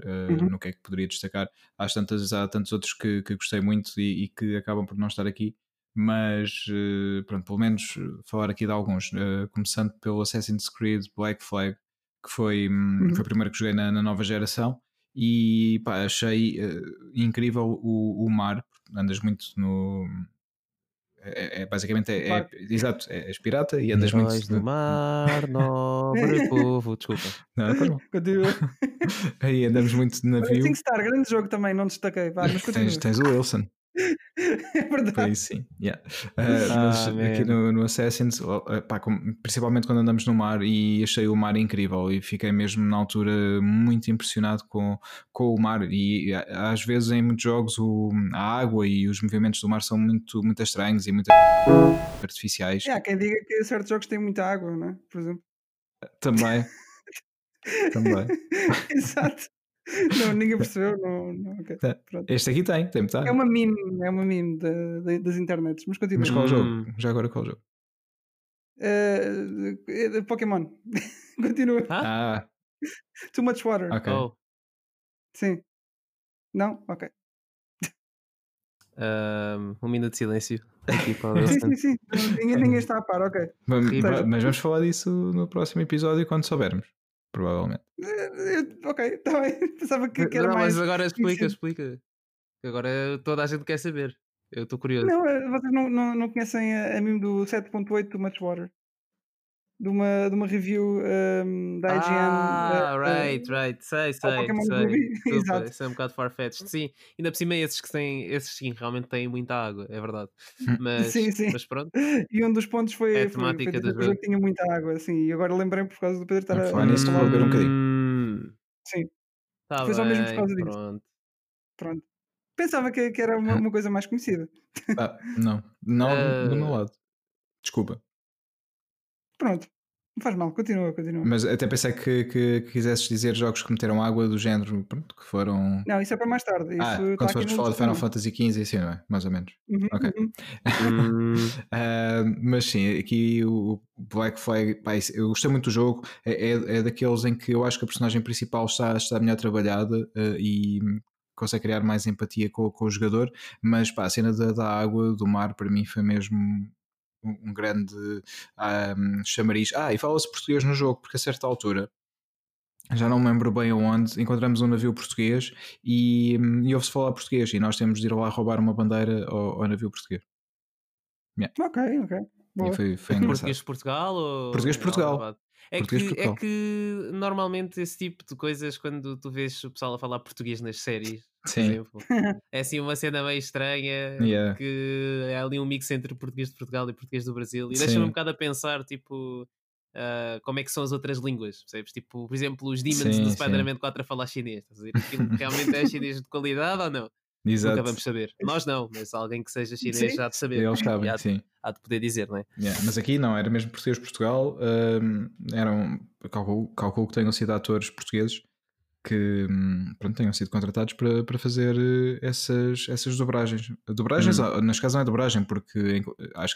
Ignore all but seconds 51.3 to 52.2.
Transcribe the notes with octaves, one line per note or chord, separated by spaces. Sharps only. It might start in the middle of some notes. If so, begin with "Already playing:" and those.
Already playing: E5 G#5
C#3 E3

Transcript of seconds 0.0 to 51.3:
eh, Uhum. no que é que poderia destacar. Há, tantas, há tantos outros que, que gostei muito e, e que acabam por não estar aqui, mas eh, pronto, pelo menos eh, falar aqui de alguns, Eh, começando pelo Assassin's Creed Black Flag, que foi, hum, Uhum. foi o primeiro que joguei na, na nova geração. E pá, achei eh, incrível o, o mar, andas muito no. É, é- basicamente é, é- exato, é, és pirata e andas muito Heróis do mar, nobre povo, desculpa. Não, mal. Continua. Aí andamos muito de navio. 5 Star, grande jogo também, não destaquei. Vá, mas continua. Tens, tens o Wilson, é verdade. isso sim. yeah. Ah, mas Ah, aqui no, no Assassins, eh, pá, principalmente quando andamos no mar, e achei o mar incrível e fiquei mesmo na altura muito impressionado com, com o mar. E ah, às vezes em muitos jogos o, a água e os movimentos do mar são muito, muito estranhos e muito